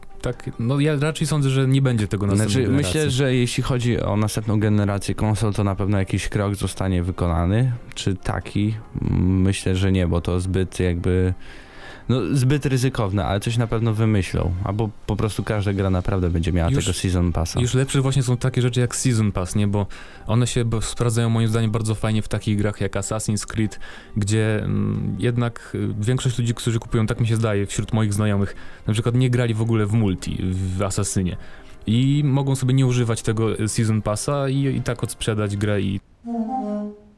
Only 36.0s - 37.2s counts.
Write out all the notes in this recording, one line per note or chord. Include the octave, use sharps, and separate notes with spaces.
A#3
A3
C4
G#3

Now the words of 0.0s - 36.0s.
tak, no ja raczej sądzę, że nie będzie tego następnej Znaczy, generacji. myślę, że jeśli chodzi o następną generację konsol, to na pewno jakiś krok zostanie wykonany. Czy taki? Myślę, że nie, bo to zbyt jakby. No, zbyt ryzykowne, ale coś na pewno wymyślą. Albo po prostu każda gra naprawdę będzie miała Już- tego Season Passa. Już lepsze właśnie są takie rzeczy jak Season Pass, nie? Bo one się sprawdzają moim zdaniem bardzo fajnie w takich grach jak Assassin's Creed, gdzie mm, jednak y, większość ludzi, którzy kupują, tak mi się zdaje, wśród moich znajomych, na przykład nie grali w ogóle w multi, w Assassinie. I mogą sobie nie używać tego y, Season Passa i, i tak odsprzedać grę i